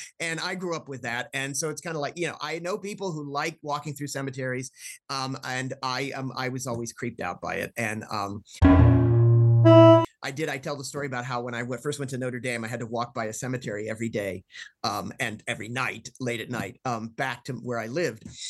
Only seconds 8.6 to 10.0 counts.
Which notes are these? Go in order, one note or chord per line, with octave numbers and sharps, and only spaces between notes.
E2 C#4
A#2
E4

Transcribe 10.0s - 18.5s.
i did i tell the story about how when i went, first went to notre dame i had to walk by a cemetery every day um, and every night late at night um, back to where i lived